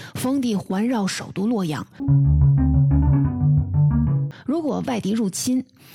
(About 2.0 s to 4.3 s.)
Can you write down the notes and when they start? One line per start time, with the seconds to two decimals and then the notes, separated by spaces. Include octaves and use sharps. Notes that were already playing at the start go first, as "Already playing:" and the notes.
Already playing: C#4
2.08 C#3
2.25 D2
2.41 C#3
2.57 D2 C4
2.74 C#3
2.91 D2 C#4
3.02 D4
3.07 C#3
3.13 C#4
3.24 F#2 B3
3.40 D3
3.57 F#2
3.74 D3
3.90 D2 A#3
4.07 C#3 E3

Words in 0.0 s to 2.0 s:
封地环绕首都洛阳。